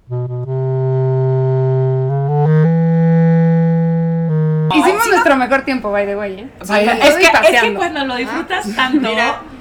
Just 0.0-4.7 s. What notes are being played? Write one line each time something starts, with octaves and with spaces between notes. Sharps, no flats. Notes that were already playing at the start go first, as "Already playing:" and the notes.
B2
B2
C3
C#3
D3
D#3
E3
D#3